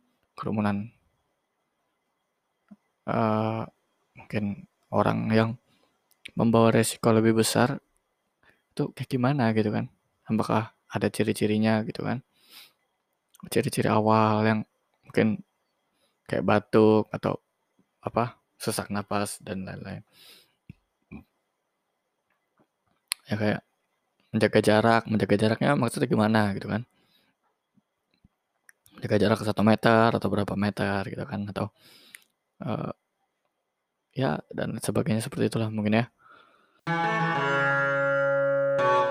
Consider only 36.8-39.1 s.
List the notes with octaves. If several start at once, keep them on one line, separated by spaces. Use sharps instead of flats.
E3
A3
E3
C#3
B2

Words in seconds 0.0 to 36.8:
kerumunan uh, mungkin orang yang membawa resiko lebih besar itu kayak gimana gitu kan, apakah ada ciri-cirinya gitu kan? Ciri-ciri awal yang mungkin kayak batuk atau apa sesak napas dan lain-lain. Ya kayak menjaga jarak menjaga jaraknya maksudnya gimana gitu kan. Menjaga jarak satu meter atau berapa meter gitu kan atau uh, ya dan sebagainya seperti itulah mungkin ya.